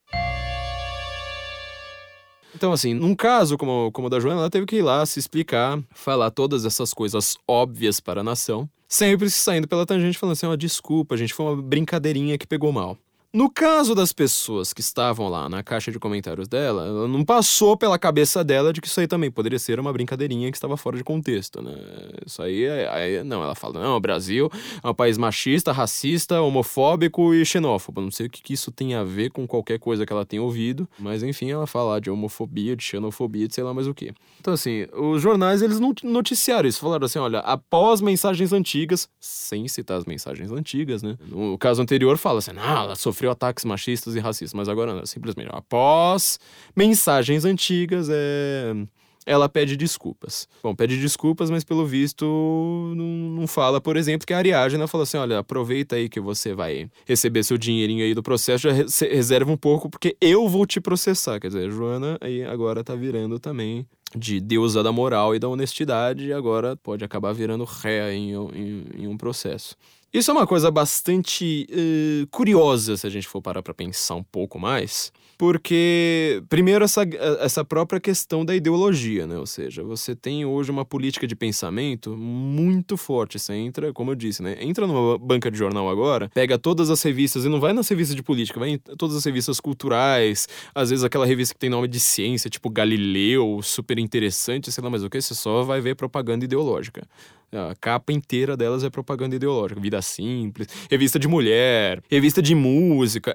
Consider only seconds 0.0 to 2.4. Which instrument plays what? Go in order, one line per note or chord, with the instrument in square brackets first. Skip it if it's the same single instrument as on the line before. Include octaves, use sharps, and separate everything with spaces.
[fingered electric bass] B1 F#2 [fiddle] C#5 D5 [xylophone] F5